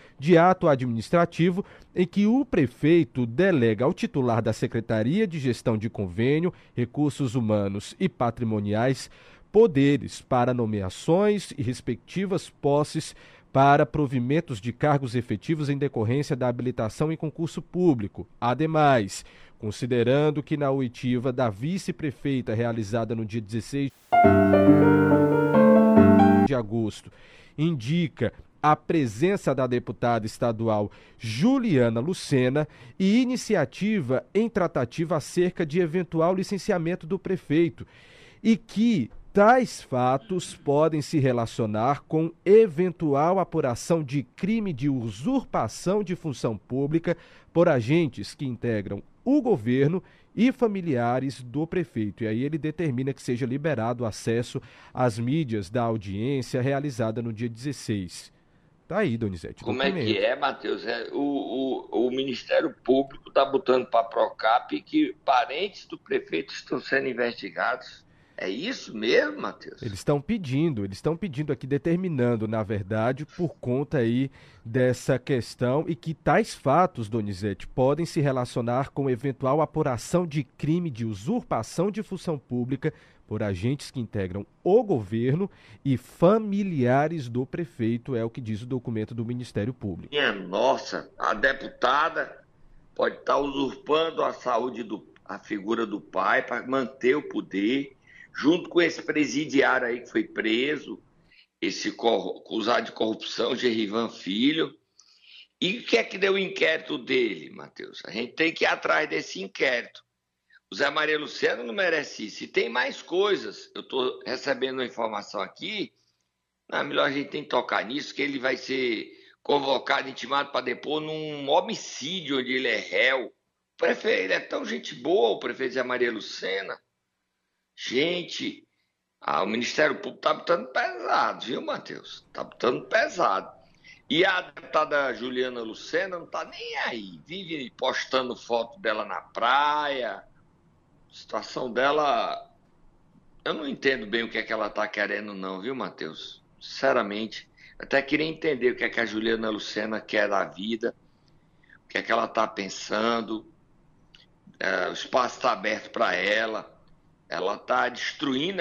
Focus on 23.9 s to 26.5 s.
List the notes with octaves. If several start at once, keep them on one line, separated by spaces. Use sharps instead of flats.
F5
G2 E5
D5
D3
A#4
D4 A4
A#4
A3 C5
E5
G2 E5
G5